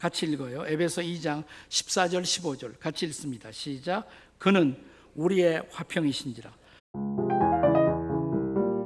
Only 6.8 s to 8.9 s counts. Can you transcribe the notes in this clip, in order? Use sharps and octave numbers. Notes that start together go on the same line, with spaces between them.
C#2
C3 F3 G#3
G5
E2 G#5
F5
C#3 E3 D5
D#5
E2
C#3 E3
C2
A#2 G3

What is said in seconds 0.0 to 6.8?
같이 읽어요. 에베소 2장 14절 15절 같이 읽습니다. 시작. 그는 우리의 화평이신지라